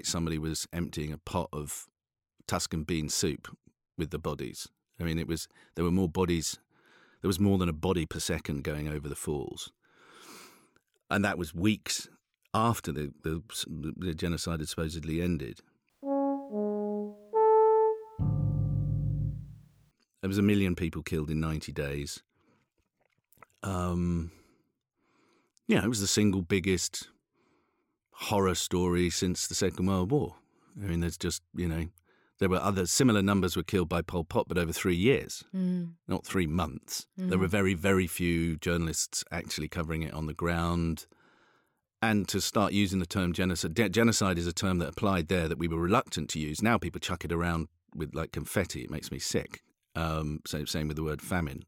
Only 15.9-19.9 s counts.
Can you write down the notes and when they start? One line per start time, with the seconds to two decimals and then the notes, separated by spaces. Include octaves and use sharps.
16.05 C#4
16.52 G#3
17.34 A4
18.19 A1 G#2 D3 F3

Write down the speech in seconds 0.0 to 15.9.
somebody was emptying a pot of Tuscan bean soup with the bodies. I mean, it was there were more bodies. There was more than a body per second going over the falls, and that was weeks after the, the, the genocide had supposedly ended.